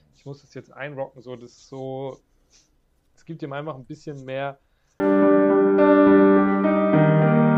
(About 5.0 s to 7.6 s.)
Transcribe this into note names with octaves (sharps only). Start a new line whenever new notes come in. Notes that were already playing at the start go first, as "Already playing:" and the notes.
Already playing: G3 D4
G3
G3
D4
G3
G4
D#4
D#3
A#3